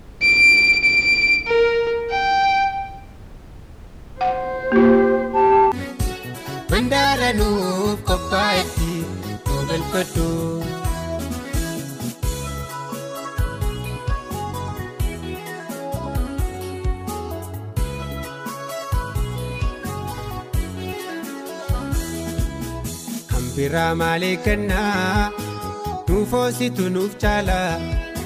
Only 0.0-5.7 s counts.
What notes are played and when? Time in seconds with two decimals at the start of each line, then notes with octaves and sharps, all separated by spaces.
0.23 D7
0.84 D7
1.47 A#4
2.10 G5
4.21 C5 F#5
4.72 A#3 F4 G4
5.33 G4 A5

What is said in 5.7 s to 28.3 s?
Mandaara nuuf qophaa'etti galfadhu. Hambiraa maalee kennaa nuuf hoositu nuuf caala